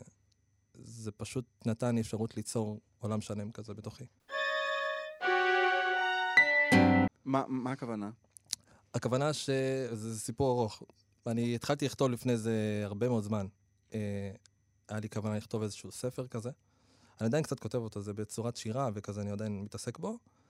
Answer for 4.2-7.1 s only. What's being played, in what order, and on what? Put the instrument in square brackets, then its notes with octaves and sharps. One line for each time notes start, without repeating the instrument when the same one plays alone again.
[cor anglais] C#5 [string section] D#5 A6
[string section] F#4 G4 C#5 [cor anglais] F#5
[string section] A#5
[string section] D4 [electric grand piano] B6
[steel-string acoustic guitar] G2 F#3 C4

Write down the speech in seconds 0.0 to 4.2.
וזה פשוט נתן לי אפשרות ליצור עולם שלם כזה בתוכי.